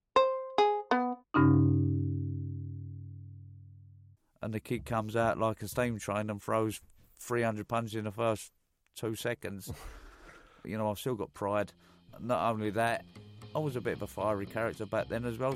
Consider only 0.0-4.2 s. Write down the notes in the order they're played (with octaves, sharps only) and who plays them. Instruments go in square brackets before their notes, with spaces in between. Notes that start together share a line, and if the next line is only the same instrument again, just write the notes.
[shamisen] C5
G#4
B3
[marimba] G2 C#3 C#4 D#4